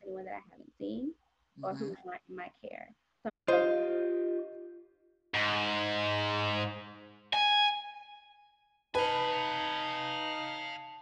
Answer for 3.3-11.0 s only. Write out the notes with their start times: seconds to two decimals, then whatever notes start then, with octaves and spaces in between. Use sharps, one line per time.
3.48 F4 G4 C5 D#5 F5
5.34 G#2
7.33 G#5
8.95 D#4 B4 F5 G#5 A5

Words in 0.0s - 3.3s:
anyone that I haven't seen or mm-hmm. who's not in my care. So